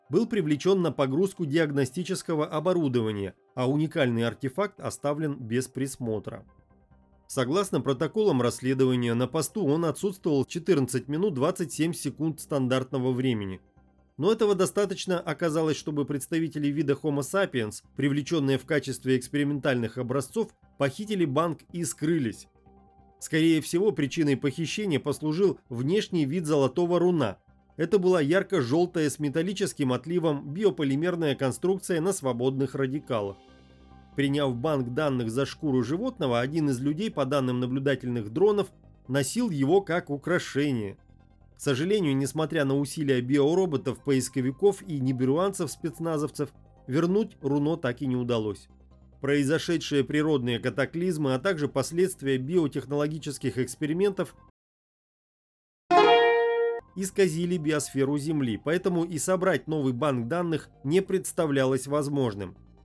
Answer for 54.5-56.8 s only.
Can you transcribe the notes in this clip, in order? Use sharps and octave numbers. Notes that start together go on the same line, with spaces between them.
F4
G#4
A#4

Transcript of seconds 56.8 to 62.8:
исказили биосферу Земли, поэтому и собрать новый банк данных не представлялось возможным.